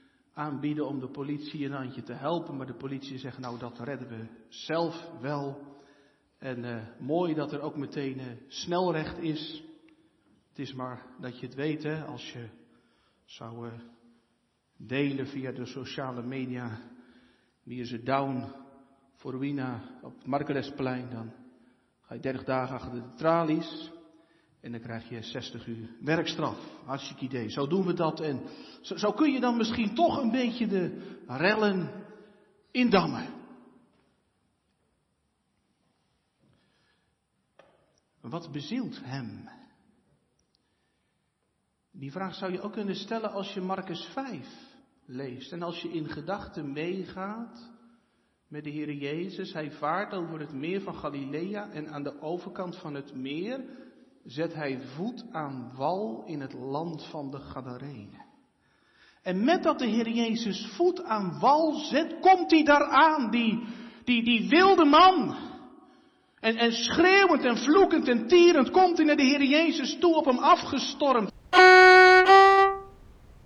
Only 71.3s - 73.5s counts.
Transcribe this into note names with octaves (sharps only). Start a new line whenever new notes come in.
F#4
G4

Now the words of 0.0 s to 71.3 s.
aanbieden om de politie een handje te helpen. Maar de politie zegt nou dat redden we zelf wel. En uh, mooi dat er ook meteen uh, snelrecht is. Het is maar dat je het weet, hè, als je zou uh, delen via de sociale media wie is down voor Wina op het Markeresplein, dan ga je 30 dagen achter de tralies. En dan krijg je 60 uur werkstraf. Hartstikke idee. Zo doen we dat. En zo, zo kun je dan misschien toch een beetje de rellen indammen. Wat bezielt hem? Die vraag zou je ook kunnen stellen als je Marcus 5 leest. En als je in gedachten meegaat met de Heer Jezus. Hij vaart over het meer van Galilea en aan de overkant van het meer zet hij voet aan wal in het land van de Gadarenen. En met dat de Heer Jezus voet aan wal zet, komt hij daaraan, die, die, die wilde man. En, en schreeuwend en vloekend en tierend komt hij naar de Heer Jezus toe op hem afgestormd.